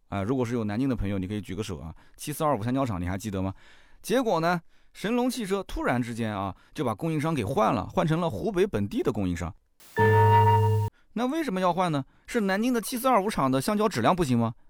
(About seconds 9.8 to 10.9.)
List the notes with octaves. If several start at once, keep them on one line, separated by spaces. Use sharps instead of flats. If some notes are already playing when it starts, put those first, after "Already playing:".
G#2 A4 A#5 A6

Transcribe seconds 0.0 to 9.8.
啊，如果是有南京的朋友，你可以举个手啊。七四二五橡胶厂，你还记得吗？结果呢，神龙汽车突然之间啊，就把供应商给换了，换成了湖北本地的供应商。